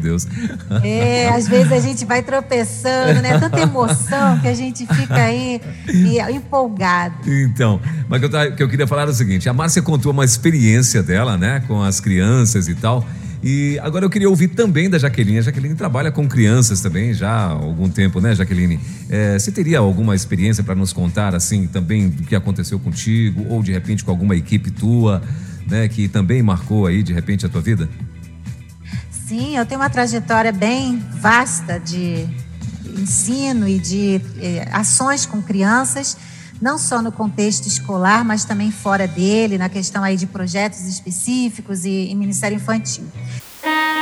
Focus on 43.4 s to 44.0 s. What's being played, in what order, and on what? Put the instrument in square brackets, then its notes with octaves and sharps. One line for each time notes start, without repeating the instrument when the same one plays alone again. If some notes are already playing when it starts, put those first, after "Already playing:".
[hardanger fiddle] D#4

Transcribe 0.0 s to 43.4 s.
Deus. É, às vezes a gente vai tropeçando, né? Tanta emoção que a gente fica aí empolgado. Então, mas o que eu queria falar é o seguinte: a Márcia contou uma experiência dela, né, com as crianças e tal. E agora eu queria ouvir também da Jaqueline. A Jaqueline trabalha com crianças também já há algum tempo, né, Jaqueline? É, você teria alguma experiência para nos contar, assim, também do que aconteceu contigo ou de repente com alguma equipe tua, né, que também marcou aí de repente a tua vida? Sim, eu tenho uma trajetória bem vasta de ensino e de eh, ações com crianças, não só no contexto escolar, mas também fora dele, na questão aí de projetos específicos e, e Ministério Infantil.